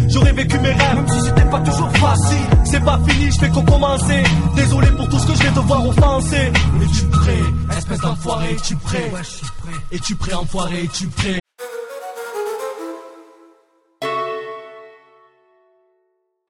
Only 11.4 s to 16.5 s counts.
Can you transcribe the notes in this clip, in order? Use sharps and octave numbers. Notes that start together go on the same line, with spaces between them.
B4
A#4
C#5
F#5
A#4
G#4
A4
C5
E4
F#4 A4 E5